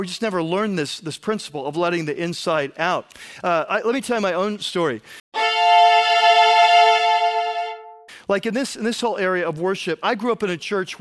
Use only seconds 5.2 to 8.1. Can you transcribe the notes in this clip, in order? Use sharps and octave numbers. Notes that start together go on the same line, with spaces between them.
A4 F5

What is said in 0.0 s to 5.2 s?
We just never learned this, this principle of letting the inside out. Uh, I, let me tell you my own story.